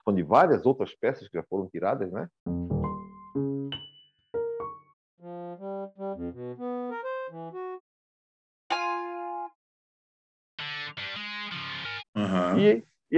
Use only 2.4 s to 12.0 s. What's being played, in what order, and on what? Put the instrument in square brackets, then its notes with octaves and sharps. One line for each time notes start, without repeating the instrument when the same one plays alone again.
[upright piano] F2
D#1
C6
C#3
F#7
A#4
C#6
[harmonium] F3
G3
G3
F2
B2
B3
A#4
C5
E3
F#4
[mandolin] F4 G#5
[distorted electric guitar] D3
G3 D4
G#3
C#3 F3
A#4 G#5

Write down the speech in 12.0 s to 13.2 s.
Uhum. E, e